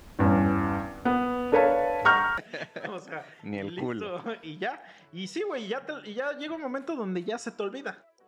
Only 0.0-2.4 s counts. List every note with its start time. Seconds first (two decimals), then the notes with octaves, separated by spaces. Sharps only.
0.19 E2 G2 C#4
1.05 B3
1.52 D4 A4 B4 C#5 F5 A5
2.05 F#5 A#5 C#6 F6 G6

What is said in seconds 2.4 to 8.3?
o sea, Ni el y culo. Y ya. Y sí, güey, ya, te- y ya llega un momento donde ya se te olvida.